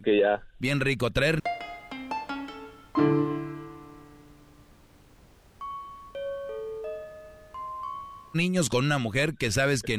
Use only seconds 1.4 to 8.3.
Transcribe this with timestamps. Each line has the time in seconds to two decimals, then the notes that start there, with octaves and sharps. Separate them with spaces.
1.45 F5
1.61 G#4
1.91 C4
2.11 A5
2.29 C#4
2.48 A4
2.95 D3 E4 C6
5.61 C#6
6.15 C#5
6.49 A4
6.84 D#5
7.54 C6
7.83 C#6